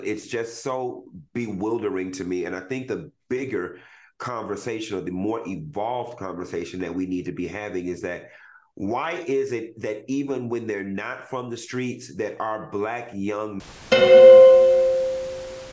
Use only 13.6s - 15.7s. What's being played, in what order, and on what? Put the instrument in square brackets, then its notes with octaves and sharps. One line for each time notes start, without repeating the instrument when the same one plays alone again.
[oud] F#4 C5